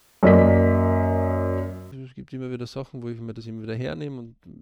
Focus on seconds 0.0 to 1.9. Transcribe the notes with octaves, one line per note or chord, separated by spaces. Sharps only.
F#2 A#3 D5 D#5 B6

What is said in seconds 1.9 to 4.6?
Es gibt immer wieder Sachen, wo ich mir das immer wieder hernehme und